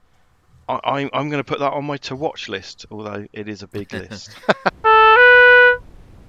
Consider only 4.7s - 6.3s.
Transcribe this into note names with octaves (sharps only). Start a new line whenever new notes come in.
A4
B4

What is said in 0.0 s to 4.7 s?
I, am I'm going to put that on my to watch list, although it is a big list.